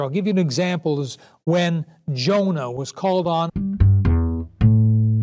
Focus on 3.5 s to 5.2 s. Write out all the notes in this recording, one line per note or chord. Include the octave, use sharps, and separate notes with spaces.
G3
G2
E2
A2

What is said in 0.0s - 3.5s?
I'll give you an example is when Jonah was called on